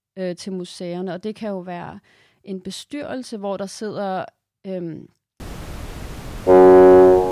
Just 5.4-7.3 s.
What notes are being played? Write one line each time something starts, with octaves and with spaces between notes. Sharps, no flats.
F#2